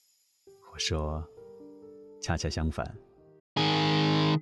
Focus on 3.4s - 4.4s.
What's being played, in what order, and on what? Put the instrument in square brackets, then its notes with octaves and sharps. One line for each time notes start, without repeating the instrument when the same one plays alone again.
[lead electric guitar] D#3 G#4